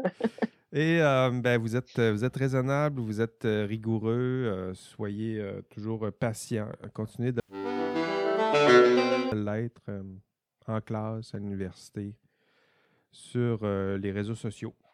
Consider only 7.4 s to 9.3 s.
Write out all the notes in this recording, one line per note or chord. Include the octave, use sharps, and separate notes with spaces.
G2
B3
E3
E3
G3
A3
A3
D3
B2
B2
C4
C4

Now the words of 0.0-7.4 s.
Et ben, vous êtes vous êtes raisonnable, vous êtes rigoureux, soyez toujours patient, continuez de